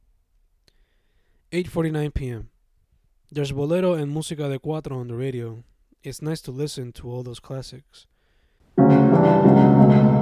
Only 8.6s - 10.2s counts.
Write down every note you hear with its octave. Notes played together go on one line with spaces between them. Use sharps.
D2 C#3 F#3 C#4
G2 E3 G3 D4
C#2 B2 F#3 C#4
C#2 B2 A3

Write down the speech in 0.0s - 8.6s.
8:49 p.m. There's bolero and música de cuatro on the radio. It's nice to listen to all those classics.